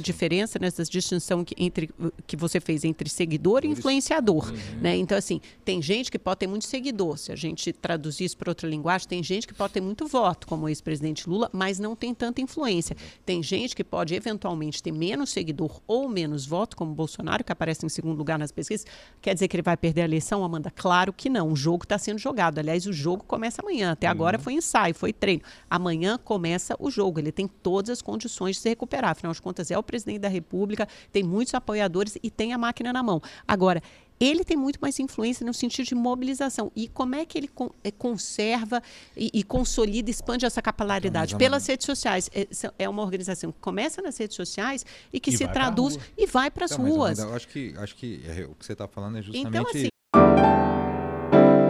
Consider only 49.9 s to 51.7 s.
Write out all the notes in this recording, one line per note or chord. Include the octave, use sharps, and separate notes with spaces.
E2 D3 G3 E4 D6
G5
A5
D3 G3 C4 E4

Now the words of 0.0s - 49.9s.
diferença, nessa distinção que, entre que você fez entre seguidor e influenciador, né? Então assim, tem gente que pode ter muito seguidor. Se a gente traduzir isso para outra linguagem, tem gente que pode ter muito voto, como o ex-presidente Lula, mas não tem tanta influência. Tem gente que pode eventualmente ter menos seguidor ou menos voto, como o Bolsonaro, que aparece em segundo lugar nas pesquisas. Quer dizer que ele vai perder a eleição, Amanda? Claro que não. O jogo está sendo jogado. Aliás, o jogo começa amanhã. Até agora foi ensaio, foi treino. Amanhã começa o jogo. Ele tem todas as condições de se recuperar. Afinal de contas, é o presidente da República, tem muitos apoiadores e tem a máquina na mão. Agora, ele tem muito mais influência no sentido de mobilização. E como é que ele con- eh, conserva e, e consolida, expande essa capilaridade? Então, Pelas redes sociais. É, é uma organização que começa nas redes sociais e que E se traduz e vai para as Então, ruas. Eu acho que, acho que é, o que você está falando é justamente Então, assim,